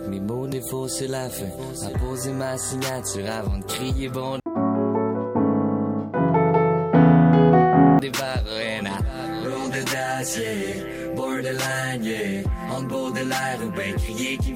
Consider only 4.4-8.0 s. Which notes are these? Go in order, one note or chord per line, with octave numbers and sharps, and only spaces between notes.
E4
A2 F#3 C#4 F#4
G#4
A4
B4
G#2 D#3 A3 C#4
F#2 C#3 E3 B4
A4
A4
E2 C#3 E3 B3
G#4
F#4
E2 C#3 G#3 C#4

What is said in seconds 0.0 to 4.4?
mes mots défauts, c'est la fin. À poser ma signature avant de crier bon